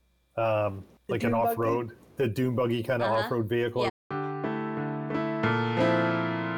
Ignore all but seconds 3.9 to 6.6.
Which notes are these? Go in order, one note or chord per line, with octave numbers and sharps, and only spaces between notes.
D3 G4
A3 E4
D3
A3 E4
A#2 A4
F3 C4 E4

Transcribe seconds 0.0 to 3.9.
um like an off road, the dune buggy kind of Uh-huh. off road vehicle Yeah.